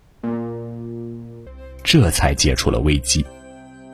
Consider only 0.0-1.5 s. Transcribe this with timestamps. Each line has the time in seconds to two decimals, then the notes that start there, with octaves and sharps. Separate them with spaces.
0.23 A#2